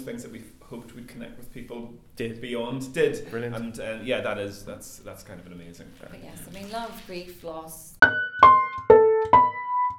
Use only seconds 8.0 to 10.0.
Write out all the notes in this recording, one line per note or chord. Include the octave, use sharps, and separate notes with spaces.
F#6
C6
A4
B5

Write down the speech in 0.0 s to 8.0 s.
things that we hoped would connect with people Did beyond did, brilliant. and uh, yeah, that is that's that's kind of an amazing. But yes, I mean, love, grief, loss,